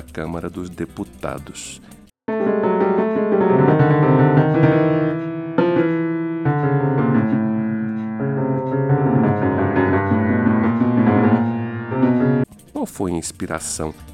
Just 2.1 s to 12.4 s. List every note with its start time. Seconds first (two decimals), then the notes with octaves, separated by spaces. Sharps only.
2.28 A3
2.40 G3
2.46 G#3
2.63 F#3
2.81 G3
2.98 A3
3.16 G#3
3.32 G3
3.41 F#3
3.49 C3
3.58 D3
3.68 D#3
3.79 D3
3.90 D3
4.03 C3
4.19 D3
4.37 D#3
4.54 E3
4.63 D#3
4.72 E3
5.58 F3
5.76 E3
6.45 D3
6.63 C#3
6.80 C3
6.98 A#2
7.14 A2
7.32 A2
8.19 C#3
8.37 C3
8.54 C3
8.72 C#3
8.89 D3
8.97 C3
9.06 A#2
9.15 A2
9.24 G#2
9.42 F#2
9.58 G2
9.76 F#2
9.89 F#2
9.93 G2
10.11 A2
10.29 B2
10.46 A2
10.63 A#2
10.80 B2
10.97 A2
11.07 G#2
11.15 A2
11.23 A#2
11.91 C3
12.02 B2
12.20 C#3